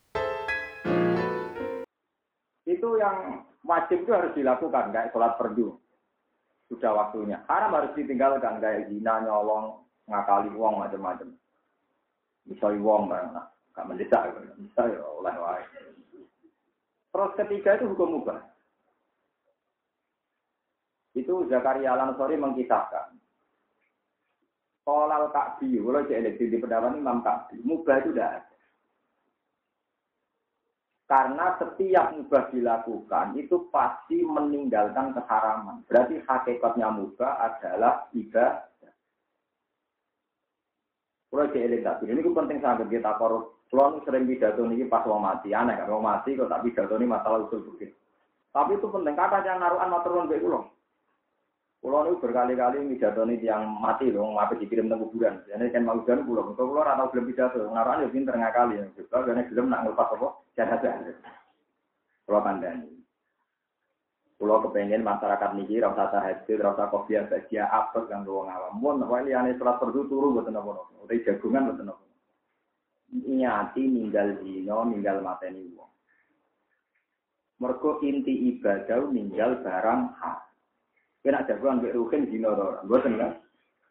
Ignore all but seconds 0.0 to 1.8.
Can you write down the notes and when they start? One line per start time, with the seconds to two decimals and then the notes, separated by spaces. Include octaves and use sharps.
0.15 G#4 A4 C5 E5 A5
0.48 G#6 B6 D#7
0.85 A#2 F3 G#3 A#3 C#4 D#4
1.14 F#4 A4 B4
1.56 C4 A#4